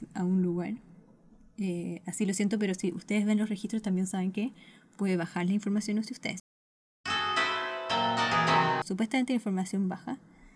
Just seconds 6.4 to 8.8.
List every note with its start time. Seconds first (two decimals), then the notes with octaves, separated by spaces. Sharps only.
7.05 F#4 G#4 A4
7.36 A3 E4 B4 C5
7.89 A#2 F#3 A4 G5
8.17 D#4 F#4 A#4 D5
8.31 E3 G#4
8.47 C3 D#3 E3 F#3 A3 C4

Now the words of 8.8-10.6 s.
Supuestamente la información baja,